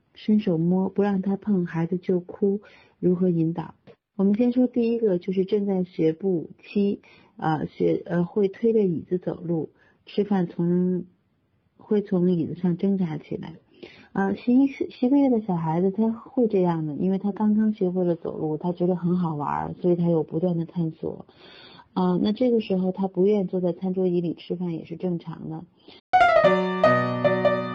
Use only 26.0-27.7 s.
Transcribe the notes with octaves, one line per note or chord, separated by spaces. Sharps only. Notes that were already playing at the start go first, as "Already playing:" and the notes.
F#5
F5
E5
D#5
F#3 D5
B2 D#5
F#3 D5
D5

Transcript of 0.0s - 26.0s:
伸手摸，不让他碰，孩子就哭。如何引导？我们先说第一个，就是正在学步期，啊，学呃会推着椅子走路，吃饭从会从椅子上挣扎起来，啊，十一十个月的小孩子他会这样的，因为他刚刚学会了走路，他觉得很好玩，所以他有不断的探索，啊，那这个时候他不愿坐在餐桌椅里吃饭也是正常的。